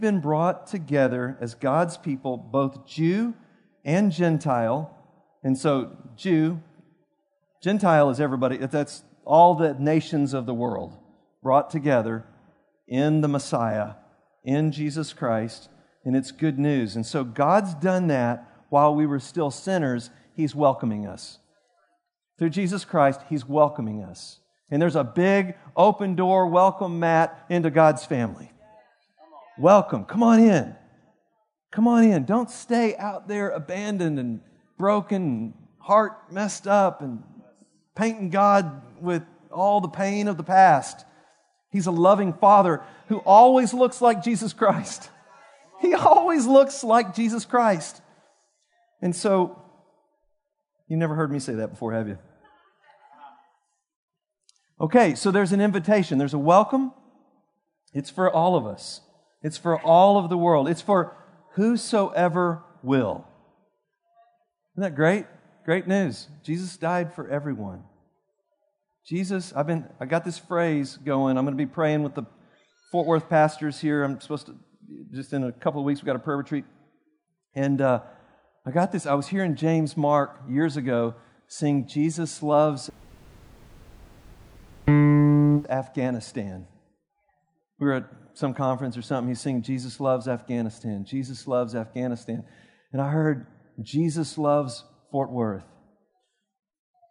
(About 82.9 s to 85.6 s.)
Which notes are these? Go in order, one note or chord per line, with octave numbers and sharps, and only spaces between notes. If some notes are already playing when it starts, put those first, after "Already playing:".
D3